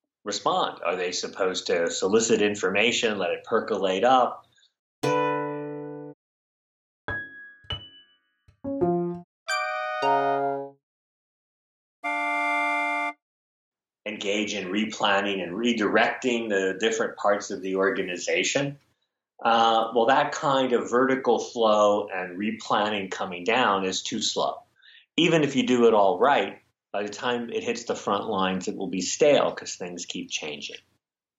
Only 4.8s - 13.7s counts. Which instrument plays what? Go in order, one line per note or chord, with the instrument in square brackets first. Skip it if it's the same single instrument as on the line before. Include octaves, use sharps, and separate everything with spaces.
[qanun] D3 B4
[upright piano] G#6
F#7
C#4
F3
[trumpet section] D#5 F#5 [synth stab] D6 G6 D7
[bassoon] C#3 [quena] F5 [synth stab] A#5
[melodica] D4 F5 D6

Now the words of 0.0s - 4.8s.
respond? Are they supposed to solicit information, let it percolate up,